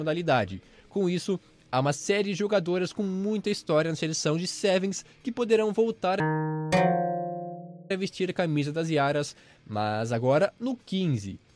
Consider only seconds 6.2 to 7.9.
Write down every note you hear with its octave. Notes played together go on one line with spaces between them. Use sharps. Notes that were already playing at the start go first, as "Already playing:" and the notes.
Already playing: D#3
F3 F#3